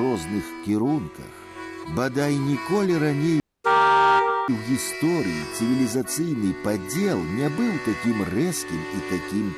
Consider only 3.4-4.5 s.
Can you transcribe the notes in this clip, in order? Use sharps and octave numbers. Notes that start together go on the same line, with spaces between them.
G4 A#4